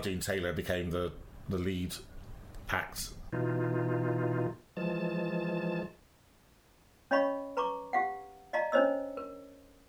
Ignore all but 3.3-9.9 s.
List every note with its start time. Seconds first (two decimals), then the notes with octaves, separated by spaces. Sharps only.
3.33 B2 E3 D#4 F4
4.77 E3 F3 G#3 A5
7.11 C#4 C#5 D#5 F5 B5 C#6
7.57 B4 A#5 C#6 D6
7.93 G4 F5 F#5
8.53 D5 D#5 F5 A5 A#5
8.72 C#4 D4 C5 C#5 D#5 E6
9.17 A#4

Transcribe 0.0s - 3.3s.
Dean Taylor became the, the lead act